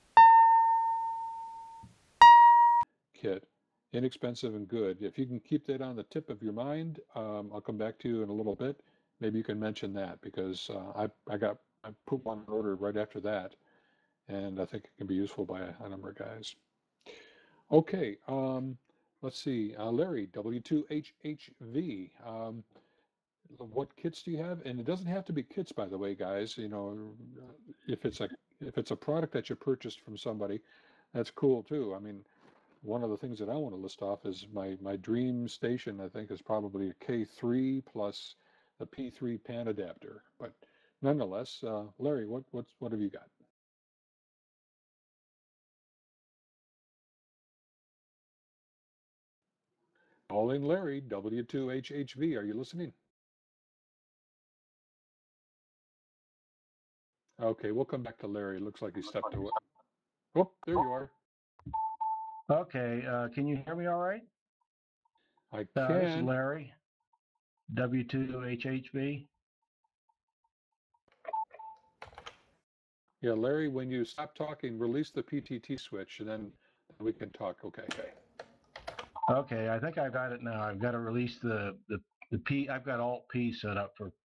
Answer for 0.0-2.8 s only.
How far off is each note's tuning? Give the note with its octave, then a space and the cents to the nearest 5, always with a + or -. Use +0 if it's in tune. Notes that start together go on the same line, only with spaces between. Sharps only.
A#5 -45
A#5 +30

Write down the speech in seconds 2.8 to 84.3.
kit inexpensive and good. If you can keep that on the tip of your mind, um, I'll come back to you in a little bit. Maybe you can mention that because uh, I, I got I put one order right after that, and I think it can be useful by a, a number of guys. Okay, um, let's see. Uh, Larry, W2HHV. Um, what kits do you have? And it doesn't have to be kits, by the way, guys. You know, if it's a if it's a product that you purchased from somebody, that's cool too. I mean, one of the things that I want to list off is my, my dream station, I think, is probably a K3 plus a P3 pan adapter. But nonetheless, uh, Larry, what, what's, what have you got? Calling Larry, W2HHV. Are you listening? Okay, we'll come back to Larry. Looks like he stepped away. Oh, there you are. Okay, uh, can you hear me all right? I Uh, this is can. Larry, W2HHV. Yeah, Larry, when you stop talking, release the PTT switch and then we can talk. Okay. Okay, I think I've got it now. I've got to release the, the, the P, I've got Alt P set up for,